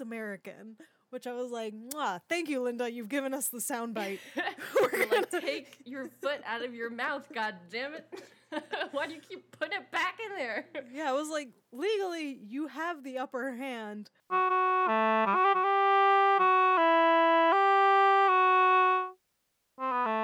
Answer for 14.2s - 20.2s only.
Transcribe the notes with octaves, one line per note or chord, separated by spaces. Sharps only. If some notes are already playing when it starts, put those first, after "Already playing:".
F#4
F#4
A3
G3
F#4
G4
F#4
G4
F#4
E4
G4
F#4
C4
B3
A3